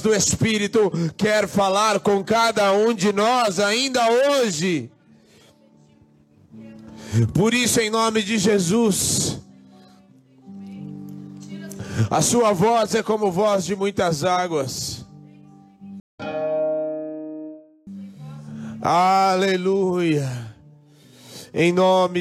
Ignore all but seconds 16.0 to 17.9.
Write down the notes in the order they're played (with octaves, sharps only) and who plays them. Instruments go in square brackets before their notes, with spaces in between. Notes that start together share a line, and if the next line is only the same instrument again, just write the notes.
[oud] D#3 C#4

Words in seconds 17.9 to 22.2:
Aleluia. Em nome